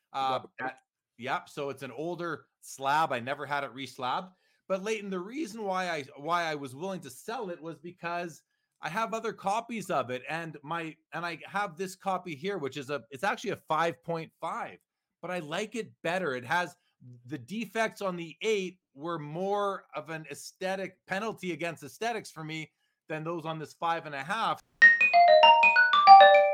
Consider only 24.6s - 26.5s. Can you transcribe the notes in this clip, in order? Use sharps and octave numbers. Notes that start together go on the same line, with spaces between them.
A#6
D#7
F5
D#5
A#5
D#7
F#6
D6
G5
D5
D7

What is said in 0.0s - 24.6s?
Uh, at, yep. So it's an older slab. I never had it reslabbed. But Leighton, the reason why I why I was willing to sell it was because I have other copies of it, and my and I have this copy here, which is a it's actually a 5.5, but I like it better. It has the defects on the eight were more of an aesthetic penalty against aesthetics for me than those on this five and a half.